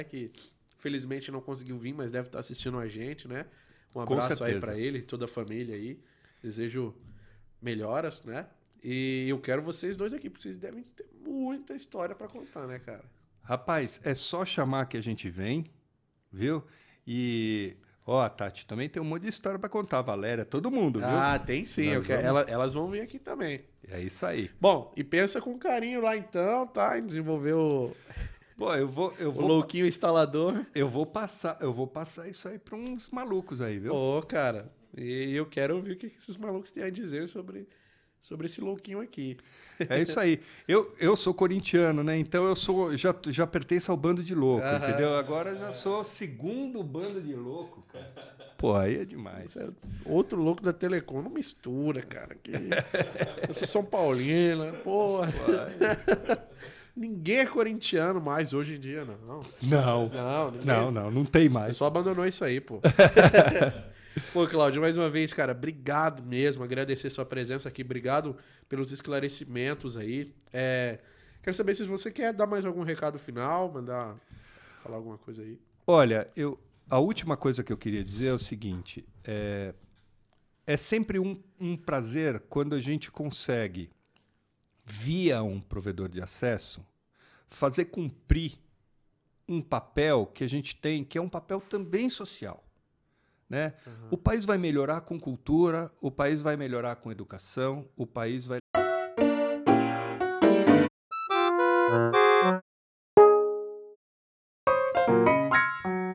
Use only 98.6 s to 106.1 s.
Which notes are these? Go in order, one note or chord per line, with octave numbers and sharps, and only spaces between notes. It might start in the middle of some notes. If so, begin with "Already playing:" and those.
F#4 E5
A#3 D4
A#2 C#4 E4 G4
F#4
G3 G#3 A#3 E4
G2 D3 D#3 A3 B3
E6
F4 G4 D6 E6
B4
A#2
F#4 G#4 C5 D6
F#3
G#4
C5 C#5 B5 C#6 D#6
C5 F5
A#2 F#3 A#3
C#3 D#5 B5 C#7
C6 E6 F6 G#6 A#6 C#7
F#3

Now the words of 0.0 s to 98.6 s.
Que felizmente não conseguiu vir, mas deve estar assistindo a gente, né? Um abraço aí para ele, toda a família aí. Desejo melhoras, né? E eu quero vocês dois aqui, porque vocês devem ter muita história para contar, né, cara? Rapaz, é só chamar que a gente vem, viu? E Ó, oh, Tati, também tem um monte de história para contar, Valéria, todo mundo, viu? Ah, tem sim. Vamos... Ela, elas vão vir aqui também. É isso aí. Bom, e pensa com carinho lá então, tá? Em desenvolver o. Pô, eu vou. Eu vou o louquinho instalador. Eu vou passar, eu vou passar isso aí para uns malucos aí, viu? Ô, cara. E eu quero ouvir o que esses malucos têm a dizer sobre sobre esse louquinho aqui. É isso aí. Eu, eu sou corintiano, né? Então eu sou já, já pertenço ao bando de louco, Aham. entendeu? Agora eu já sou o segundo bando de louco, cara. Pô, aí é demais. É outro louco da Telecom. Não mistura, cara. Que... Eu sou São Paulino, porra. Ninguém é corintiano mais hoje em dia, não. Não. Não, ninguém. Não, não, não tem O mais. pessoal abandonou isso aí, pô. pô, Cláudio, mais uma vez, cara, obrigado mesmo. Agradecer sua presença aqui. Obrigado pelos esclarecimentos aí. É, quero saber se você quer dar mais algum recado final, mandar falar alguma coisa aí. Olha, eu, a última coisa que eu queria dizer é o seguinte: é, é sempre um, um prazer quando a gente consegue, via um provedor de acesso, fazer cumprir um papel que a gente tem, que é um papel também social. Né? O país vai melhorar com cultura, o país vai melhorar com educação, o país vai